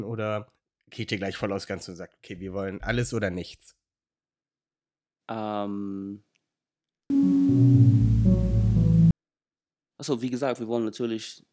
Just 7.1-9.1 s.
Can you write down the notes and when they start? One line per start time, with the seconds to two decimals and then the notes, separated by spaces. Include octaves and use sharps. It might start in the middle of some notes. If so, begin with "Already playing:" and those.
Already playing: C#4
7.23 F#3
7.49 B2
7.74 A2
8.00 A1
8.25 F#3
8.51 A2
8.76 E3